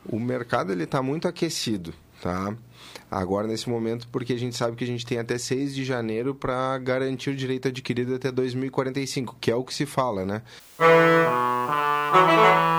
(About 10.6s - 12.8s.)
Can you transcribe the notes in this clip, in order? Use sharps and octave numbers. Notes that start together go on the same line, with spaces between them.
D3 E3
B2
D3
E3 F#3
E4
A3
F#3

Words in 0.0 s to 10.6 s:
O mercado ele está muito aquecido, tá? Agora nesse momento, porque a gente sabe que a gente tem até 6 de janeiro para garantir o direito adquirido até 2045, que é o que se fala, né?